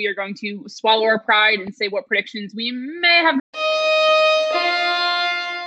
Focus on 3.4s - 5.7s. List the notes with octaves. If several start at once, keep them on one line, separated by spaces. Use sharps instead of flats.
D#5
F4